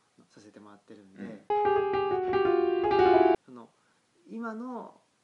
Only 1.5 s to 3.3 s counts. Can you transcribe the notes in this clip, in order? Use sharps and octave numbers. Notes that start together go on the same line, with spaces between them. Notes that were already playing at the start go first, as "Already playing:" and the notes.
Already playing: G#4
G4
G#4
G4
F#4
F#4
G4
F4
G#4
G4
F#4
F4
E4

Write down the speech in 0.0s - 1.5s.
させてもらってるんで、うん。